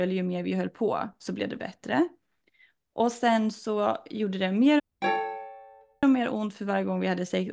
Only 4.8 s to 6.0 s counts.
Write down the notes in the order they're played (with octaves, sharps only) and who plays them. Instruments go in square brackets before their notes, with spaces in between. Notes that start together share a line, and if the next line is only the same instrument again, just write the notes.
[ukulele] A4 C#5 G5